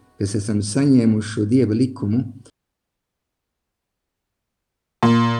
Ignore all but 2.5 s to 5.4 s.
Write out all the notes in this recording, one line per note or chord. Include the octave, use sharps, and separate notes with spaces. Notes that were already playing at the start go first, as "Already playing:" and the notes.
A#2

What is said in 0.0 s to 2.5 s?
kas esam saņēmuši šo Dieva likumu,